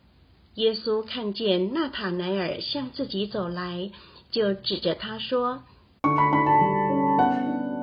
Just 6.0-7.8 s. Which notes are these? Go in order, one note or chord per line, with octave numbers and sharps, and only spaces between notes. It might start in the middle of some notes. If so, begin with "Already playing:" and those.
D3 C#6
B5
D3 B5
A5
G3
C#4
B3 F#5
D4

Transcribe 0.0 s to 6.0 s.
耶稣看见纳塔乃尔向自己走来，就指着他说